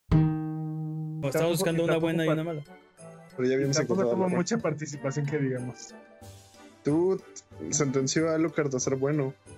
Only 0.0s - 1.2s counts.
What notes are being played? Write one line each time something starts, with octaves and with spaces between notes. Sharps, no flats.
D#3